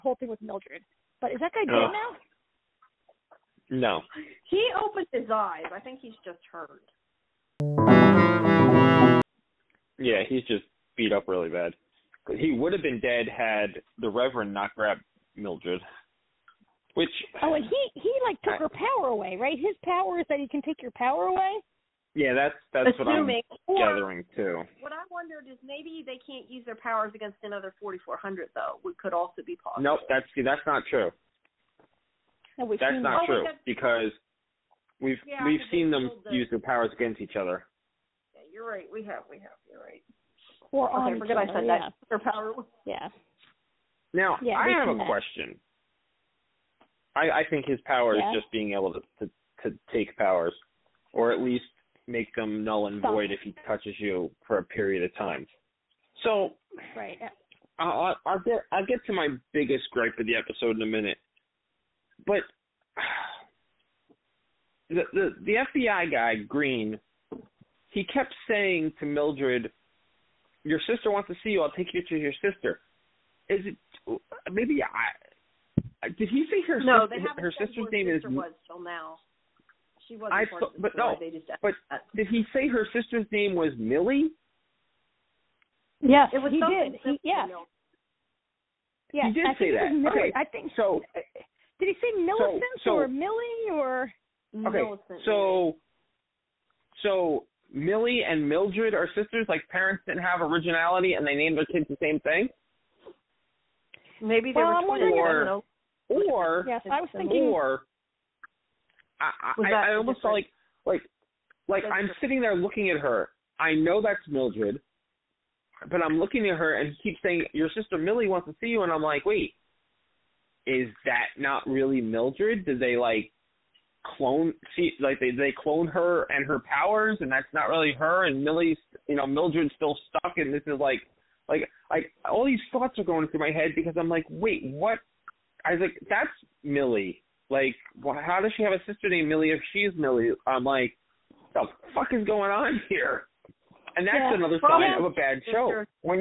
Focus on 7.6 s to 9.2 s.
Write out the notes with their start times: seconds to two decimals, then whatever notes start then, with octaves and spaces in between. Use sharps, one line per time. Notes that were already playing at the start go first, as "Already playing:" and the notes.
Already playing: D3
7.78 A2
7.88 G2 B2 E3
8.02 G2
8.16 A2 F3
8.44 G2 E3
8.59 A2 C3
8.68 B2
8.73 A2 C3 E3
8.96 C3
9.01 B2